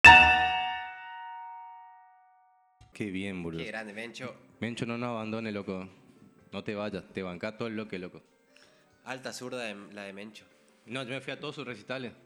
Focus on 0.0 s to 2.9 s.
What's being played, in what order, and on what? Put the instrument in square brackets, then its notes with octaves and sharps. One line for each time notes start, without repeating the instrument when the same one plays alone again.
[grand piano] F#5 A#5 A6 E7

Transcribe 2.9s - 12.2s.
Qué bien, boludo. Qué grande, Mencho. Mencho, no nos abandone, loco. No te vayas, te banca todo el bloque, loco. Alta zurda de- la de Mencho. No, yo me fui a todos sus recitales.